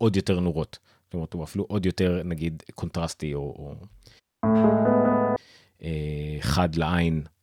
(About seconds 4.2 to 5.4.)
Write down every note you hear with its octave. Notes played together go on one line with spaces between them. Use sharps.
A2
G#3
B3
B3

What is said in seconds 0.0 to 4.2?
עוד יותר נורות. זאת אומרת הוא אפילו עוד יותר נגיד קונטרסטי או, או